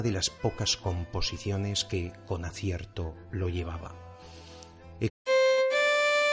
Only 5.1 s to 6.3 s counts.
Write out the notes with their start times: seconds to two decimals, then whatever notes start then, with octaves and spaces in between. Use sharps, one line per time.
5.27 C5
5.72 D5